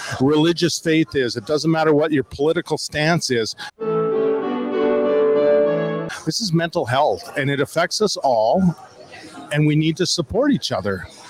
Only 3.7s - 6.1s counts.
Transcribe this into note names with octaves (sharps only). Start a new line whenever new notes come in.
E3 A3 C#4 A4
D3 A3 C#4 G4
G3 B3 D4 F#4
D3 G3 B3 D4 F#4
D3 G3 C#4 D5
F#3 A3 D4 D5
E3 A3 D4 C#5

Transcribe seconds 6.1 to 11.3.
This is mental health, and it affects us all, and we need to support each other.